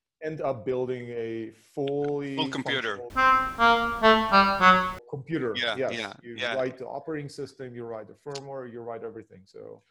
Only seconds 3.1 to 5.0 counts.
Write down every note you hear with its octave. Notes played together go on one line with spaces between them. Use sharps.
C4
A#3
A3
G3
F#3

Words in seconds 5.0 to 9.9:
computer. Yeah yes. yeah you yeah. write the operating system you write the firmware you write everything so.